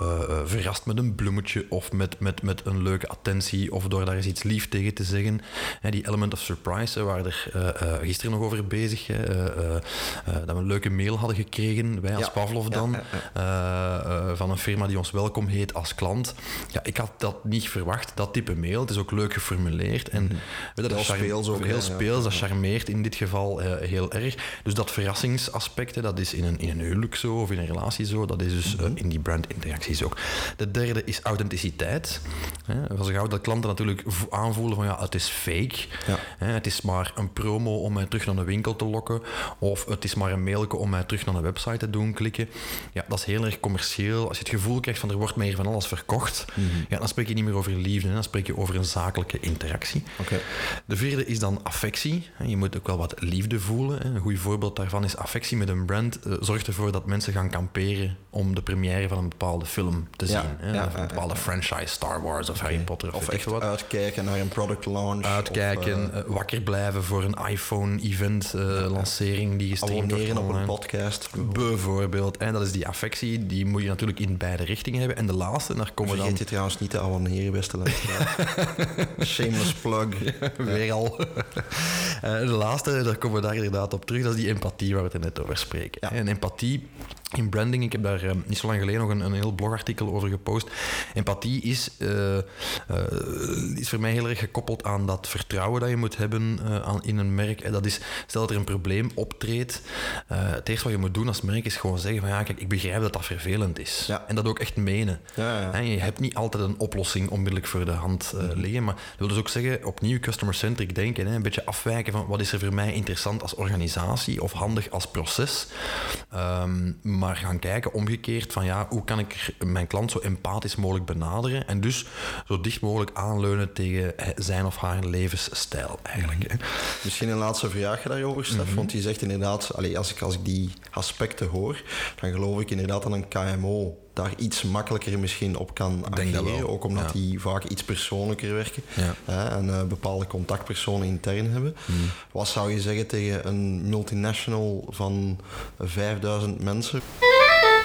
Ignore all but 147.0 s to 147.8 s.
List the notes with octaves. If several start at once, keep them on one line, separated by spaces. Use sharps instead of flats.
B4
C5
D5
E5
A4